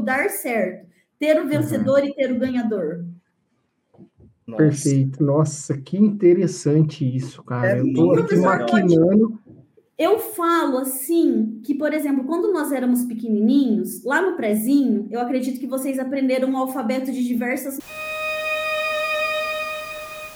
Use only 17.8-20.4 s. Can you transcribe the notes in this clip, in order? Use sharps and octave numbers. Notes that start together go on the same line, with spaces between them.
D#5 D#6